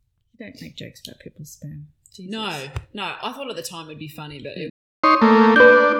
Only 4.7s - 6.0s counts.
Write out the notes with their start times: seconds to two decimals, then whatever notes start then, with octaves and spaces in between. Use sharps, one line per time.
5.04 D#4 C#5 C6
5.22 A3 A#3
5.56 D4 B4 G6